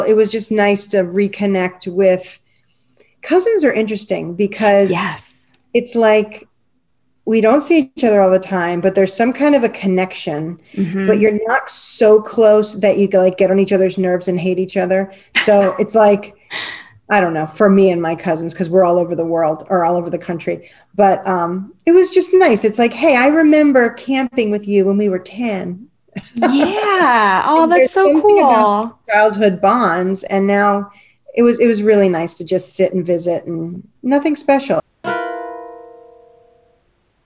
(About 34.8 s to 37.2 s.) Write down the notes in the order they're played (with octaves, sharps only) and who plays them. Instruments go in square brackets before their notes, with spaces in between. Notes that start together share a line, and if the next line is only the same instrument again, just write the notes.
[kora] E4 F4 A#4 B4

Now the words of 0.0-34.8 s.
It was just nice to reconnect with cousins are interesting because. Yes it's like we don't see each other all the time, but there's some kind of a connection, mm-hmm. but you're not so close that you like get on each other's nerves and hate each other. So it's like, I don't know, for me and my cousins, because we're all over the world or all over the country. But um, it was just nice. It's like, hey, I remember camping with you when we were 10. Yeah. Oh, that's so cool. Childhood bonds. And now it was it was really nice to just sit and visit and nothing special.